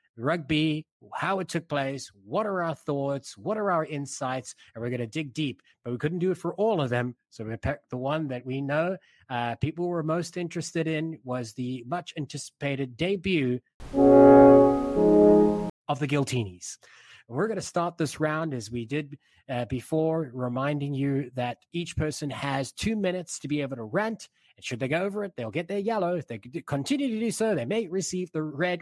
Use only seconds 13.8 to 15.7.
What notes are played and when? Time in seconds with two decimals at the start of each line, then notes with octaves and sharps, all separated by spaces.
13.95 B2 C#4 F#4 G#4
14.95 F3 G#3 D#4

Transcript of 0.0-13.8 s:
rugby, how it took place, what are our thoughts, what are our insights, and we're going to dig deep. But we couldn't do it for all of them, so we picked the one that we know uh, people were most interested in was the much anticipated debut